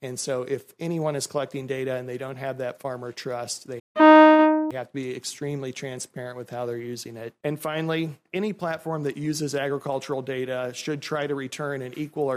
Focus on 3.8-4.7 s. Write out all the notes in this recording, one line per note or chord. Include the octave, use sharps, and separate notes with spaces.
D#4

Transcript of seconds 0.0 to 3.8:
And so, if anyone is collecting data and they don't have that farmer trust, they